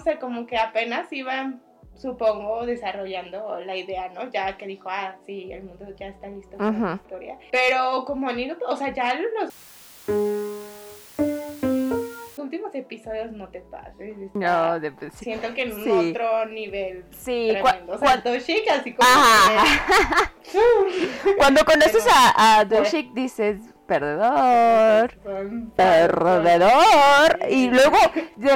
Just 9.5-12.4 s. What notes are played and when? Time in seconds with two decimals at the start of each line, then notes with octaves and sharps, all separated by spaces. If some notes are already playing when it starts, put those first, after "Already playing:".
10.08 G#3
11.19 D4
11.63 C4
11.91 A#4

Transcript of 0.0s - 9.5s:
sé, como que apenas iban, supongo, desarrollando la idea, ¿no? Ya que dijo, ah, sí, el mundo ya está listo para la historia. Pero como han o sea, ya en los